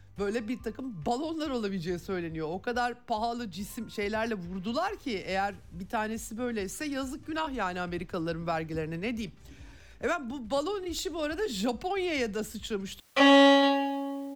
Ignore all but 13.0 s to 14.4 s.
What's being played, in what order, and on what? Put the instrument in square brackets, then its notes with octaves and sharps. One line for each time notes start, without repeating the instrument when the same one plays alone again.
[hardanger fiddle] C#4